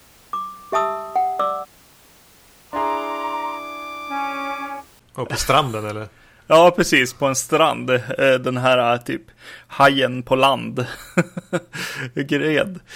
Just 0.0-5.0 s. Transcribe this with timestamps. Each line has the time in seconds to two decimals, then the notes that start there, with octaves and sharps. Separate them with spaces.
0.33 D6
0.72 G4 E5 A5 D#6 E6
1.16 F#5
1.39 D5 D6 E6
2.73 D4 E4 G#4 A#5 C6 D6
4.08 C#4 G#5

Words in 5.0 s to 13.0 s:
Och på stranden eller? Ja, precis. På en strand. Eh, den här eh, typ hajen på land. Gred.